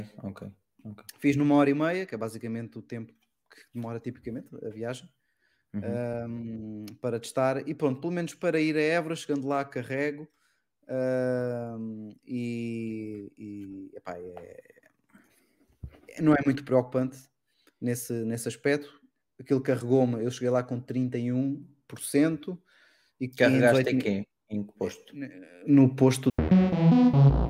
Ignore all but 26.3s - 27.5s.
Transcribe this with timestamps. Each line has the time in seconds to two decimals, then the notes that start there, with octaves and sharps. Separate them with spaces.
26.38 D#2
26.51 F#3
26.72 E3
26.92 B3
27.13 C#3
27.30 A#1